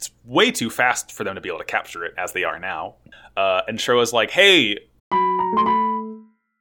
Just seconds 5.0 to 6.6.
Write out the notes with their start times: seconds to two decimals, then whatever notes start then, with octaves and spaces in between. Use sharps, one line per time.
5.12 F#3 B5
5.39 A#5
5.52 A3 C6
5.66 B5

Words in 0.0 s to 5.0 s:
It's way too fast for them to be able to capture it as they are now. Uh, and Showa's like, "Hey,